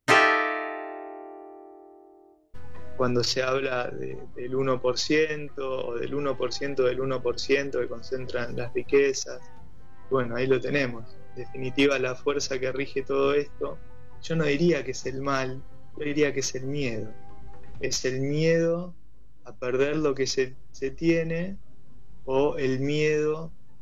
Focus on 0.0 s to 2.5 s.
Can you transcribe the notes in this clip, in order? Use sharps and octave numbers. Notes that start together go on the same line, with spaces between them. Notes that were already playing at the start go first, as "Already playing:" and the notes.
D#4 F4 G4 A4 E5